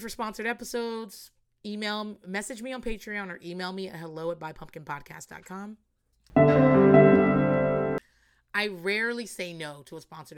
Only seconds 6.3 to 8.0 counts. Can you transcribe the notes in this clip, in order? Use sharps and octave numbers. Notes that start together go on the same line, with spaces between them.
D3 E5
C4
G3
D3 E5
D3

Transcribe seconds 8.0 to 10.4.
I rarely say no to a sponsored